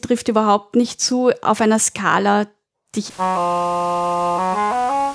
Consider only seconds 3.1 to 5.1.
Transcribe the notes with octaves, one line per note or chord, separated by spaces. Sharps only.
F#3
F3
F#3
G#3
B3
C#4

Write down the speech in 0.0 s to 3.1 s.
trifft überhaupt nicht zu, auf einer Skala dich